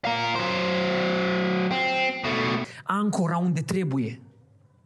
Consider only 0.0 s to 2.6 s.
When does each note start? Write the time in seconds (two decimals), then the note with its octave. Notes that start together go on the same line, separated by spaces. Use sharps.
0.05 F4 A#4
0.35 F#3 C5
1.71 C4
2.24 B2 A3